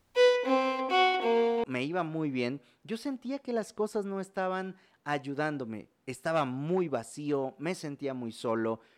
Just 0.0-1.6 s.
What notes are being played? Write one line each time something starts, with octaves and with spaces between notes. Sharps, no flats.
B4
C4
F#4
A#3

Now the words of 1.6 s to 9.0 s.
me iba muy bien, yo sentía que las cosas no estaban ayudándome, estaba muy vacío, me sentía muy solo.